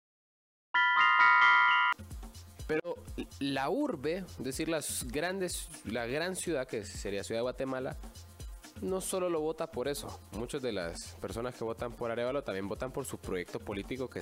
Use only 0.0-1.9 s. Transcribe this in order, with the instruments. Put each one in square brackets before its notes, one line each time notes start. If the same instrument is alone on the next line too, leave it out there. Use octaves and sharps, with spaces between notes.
[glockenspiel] B5 F6 A6 B6 G7
C6 D#6 F6 A#6 C7 F7
B5 D#6 F6 A#6 B6 C#7
B5 D6 F6 B6 C7 G7
F7 F#7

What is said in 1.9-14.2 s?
Pero la urbe, es decir, las grandes, la gran ciudad que sería Ciudad de Guatemala, no solo lo vota por eso. Muchas de las personas que votan por Arevalo también votan por su proyecto político que